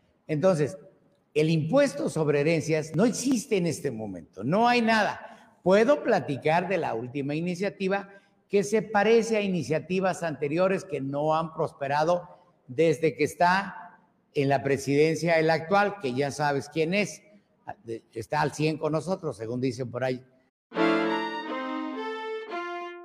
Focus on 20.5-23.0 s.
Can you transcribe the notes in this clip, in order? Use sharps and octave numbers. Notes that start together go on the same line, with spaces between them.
F3 A3 D4 E4 C#5 F5
D4 A#5
C4 D#4
A4
F4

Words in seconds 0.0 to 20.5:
entonces, el impuesto sobre herencias no existe en este momento, no hay nada. Puedo platicar de la última iniciativa que se parece a iniciativas anteriores que no han prosperado desde que está en la presidencia el actual, que ya sabes quién es, está al 100 con nosotros, según dicen por ahí,